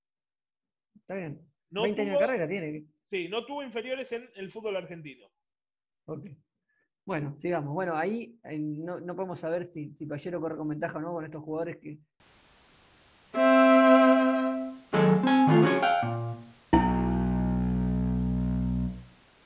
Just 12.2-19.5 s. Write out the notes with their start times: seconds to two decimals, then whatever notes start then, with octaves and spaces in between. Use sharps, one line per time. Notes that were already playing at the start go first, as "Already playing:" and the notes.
13.36 C4 E5
14.93 D#2 F#3 G#3 G#4 A4 D#5
15.23 C4 G#5
15.47 D#3 E3 G3 A3 F4
15.62 B3 C#4 F#4 G#4 C#5
15.83 F5 G5
16.03 A#2
16.73 B1 E4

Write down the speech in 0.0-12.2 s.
Está bien. 20 años de carrera tiene. Sí, no tuvo inferiores en el fútbol argentino. Okay. Bueno, sigamos. Bueno, ahí no, podemos saber si, si Pallero corre con ventaja o no con estos jugadores que